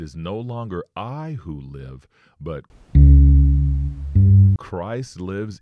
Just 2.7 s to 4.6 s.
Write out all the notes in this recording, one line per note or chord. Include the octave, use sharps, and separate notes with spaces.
C#2
G2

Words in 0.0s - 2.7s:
is no longer I who live, but